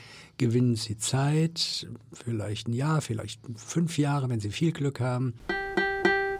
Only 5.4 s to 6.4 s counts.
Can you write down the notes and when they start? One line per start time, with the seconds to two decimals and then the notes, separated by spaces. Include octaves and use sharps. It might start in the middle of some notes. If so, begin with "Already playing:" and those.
5.49 G4
5.77 G4
6.05 G4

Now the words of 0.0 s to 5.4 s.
gewinnen Sie Zeit, vielleicht ein Jahr, vielleicht fünf Jahre, wenn Sie viel Glück haben.